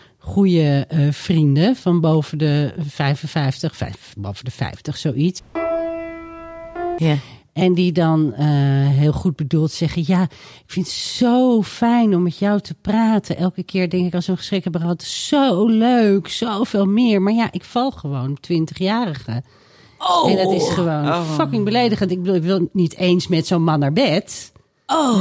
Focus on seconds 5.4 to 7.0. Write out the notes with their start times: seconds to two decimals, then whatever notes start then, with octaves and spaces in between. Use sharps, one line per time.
5.55 E4
6.75 F4